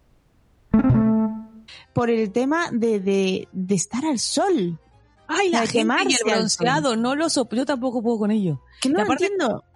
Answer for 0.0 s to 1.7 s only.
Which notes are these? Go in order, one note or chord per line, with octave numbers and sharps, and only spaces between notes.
A3
C#4
C4
B2
A3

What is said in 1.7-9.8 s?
por el tema de, de, de estar al sol. Ay, la De gente y el bronceado, no lo sop yo tampoco puedo con ello. Que no lo aparte- entiendo.